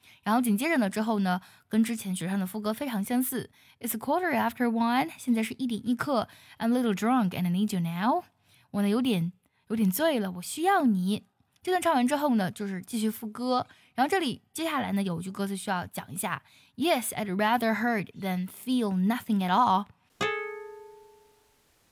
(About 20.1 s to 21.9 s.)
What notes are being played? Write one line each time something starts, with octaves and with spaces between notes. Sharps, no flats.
G#4 A4